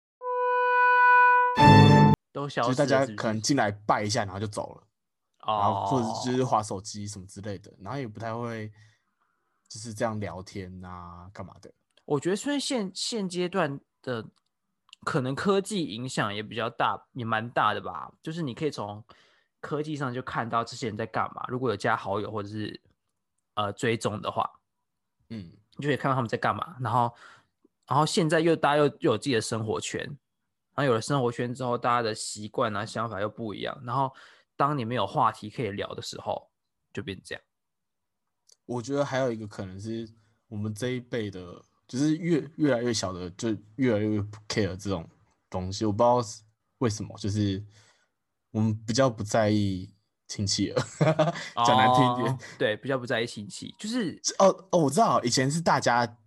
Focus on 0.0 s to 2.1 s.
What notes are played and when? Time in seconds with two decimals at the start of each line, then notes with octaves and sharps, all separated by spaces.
0.24 B4
1.56 G#1 D3 A5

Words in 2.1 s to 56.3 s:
都消就是大家可能进来拜一下，然后就走了，然后或者哦，就是划手机什么之类的，然后也不太会就是这样聊天啊，干嘛的。我觉得虽然现现阶段的可能科技影响也比较大，也蛮大的吧。就是你可以从科技上就看到这些人在干嘛。如果有加好友或者是呃追踪的话，嗯，你就可以看到他们在干嘛。然后，然后现在又大家又又有自己的生活圈，然后有了生活圈之后，大家的习惯啊想法又不一样。然后当你没有话题可以聊的时候，就变这样。我觉得还有一个可能是 我们这一辈的，就是越越来越小的，就越来越不 care 这种 东西。我不知道为什么，就是我们比较不在意亲戚了，讲难听一点哦。对，比较不在意亲戚，就是哦哦，我知道，以前是大家